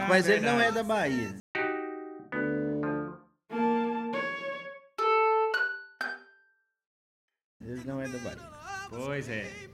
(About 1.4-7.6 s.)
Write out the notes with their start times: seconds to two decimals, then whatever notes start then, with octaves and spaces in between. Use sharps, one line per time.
1.55 D#4 F#4 G4
2.32 D2 B3
2.83 F3
3.50 A#3 A5
4.13 C#5
4.98 A4
5.54 F#6
6.01 G6